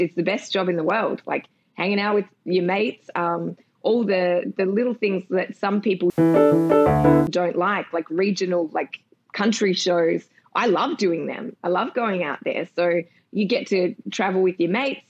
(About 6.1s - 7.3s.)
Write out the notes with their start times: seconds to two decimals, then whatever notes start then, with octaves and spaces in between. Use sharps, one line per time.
6.18 E3
6.34 D4 A4
6.51 E3
6.70 D4 A4
6.86 D2
7.04 D3 B3 E4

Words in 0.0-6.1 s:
It's the best job in the world. Like hanging out with your mates, um, all the the little things that some people